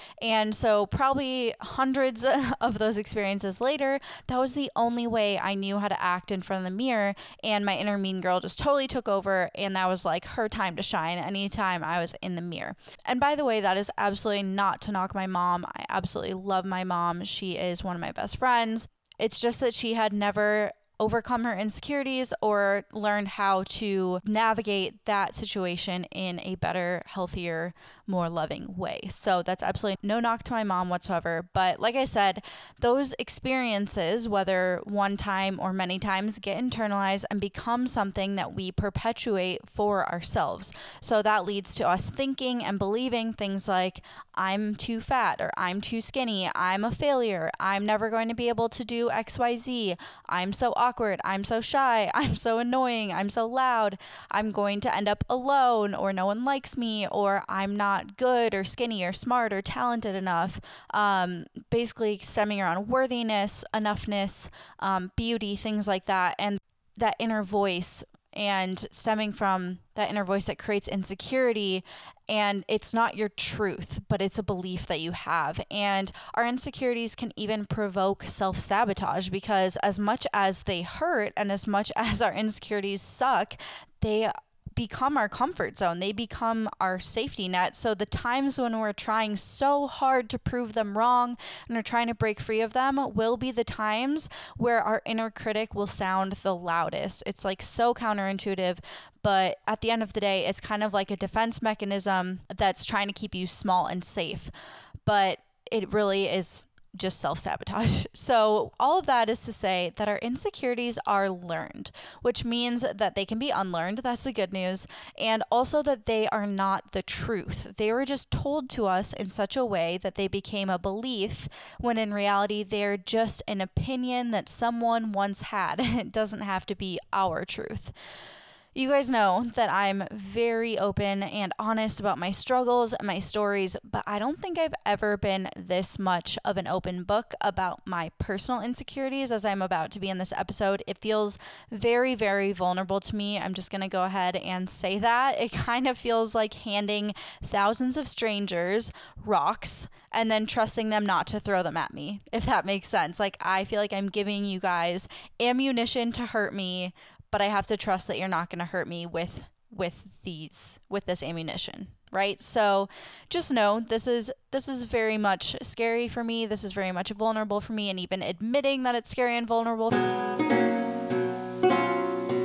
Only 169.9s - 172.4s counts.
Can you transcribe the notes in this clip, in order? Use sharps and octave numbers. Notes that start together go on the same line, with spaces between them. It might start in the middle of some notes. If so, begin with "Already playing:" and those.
B2 F#3 G#3 B3
D#4
B2 F#3 A#3 C#4
B2 F#3
F#4
B2 F#3 C#4 F4
B2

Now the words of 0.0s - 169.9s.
And so, probably hundreds of those experiences later, that was the only way I knew how to act in front of the mirror. And my inner mean girl just totally took over. And that was like her time to shine anytime I was in the mirror. And by the way, that is absolutely not to knock my mom. I absolutely love my mom. She is one of my best friends. It's just that she had never overcome her insecurities or learned how to navigate that situation in a better, healthier, more loving way. So that's absolutely no knock to my mom whatsoever. But like I said, those experiences, whether one time or many times, get internalized and become something that we perpetuate for ourselves. So that leads to us thinking and believing things like, I'm too fat or I'm too skinny, I'm a failure, I'm never going to be able to do XYZ, I'm so awkward awkward. I'm so shy. I'm so annoying. I'm so loud. I'm going to end up alone, or no one likes me, or I'm not good, or skinny, or smart, or talented enough. Um, basically, stemming around worthiness, enoughness, um, beauty, things like that. And that inner voice and stemming from that inner voice that creates insecurity. And it's not your truth but it's a belief that you have. And our insecurities can even provoke self-sabotage because as much as they hurt and as much as our insecurities suck they become our comfort zone. They become our safety net. So the times when we're trying so hard to prove them wrong and we're trying to break free of them will be the times where our inner critic will sound the loudest. It's like so counterintuitive, but at the end of the day, it's kind of like a defense mechanism that's trying to keep you small and safe. But it really is just self sabotage. So, all of that is to say that our insecurities are learned, which means that they can be unlearned. That's the good news. And also that they are not the truth. They were just told to us in such a way that they became a belief when in reality they're just an opinion that someone once had. It doesn't have to be our truth. You guys know that I'm very open and honest about my struggles and my stories, but I don't think I've ever been this much of an open book about my personal insecurities as I'm about to be in this episode. It feels very, very vulnerable to me. I'm just going to go ahead and say that. It kind of feels like handing thousands of strangers rocks and then trusting them not to throw them at me, if that makes sense. Like, I feel like I'm giving you guys ammunition to hurt me but I have to trust that you're not going to hurt me with with these with this ammunition right? So just know this is this is very much scary for me. This is very much vulnerable for me and even admitting that it's scary and vulnerable